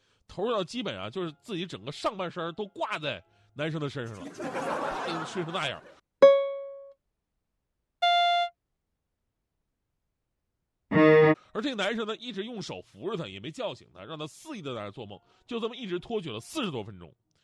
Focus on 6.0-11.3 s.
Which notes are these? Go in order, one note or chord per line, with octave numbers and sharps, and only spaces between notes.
C#5
F5
D#3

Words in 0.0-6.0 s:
投入到基本啊，就是自己整个上半身都挂在男生的身上了，睡成那样。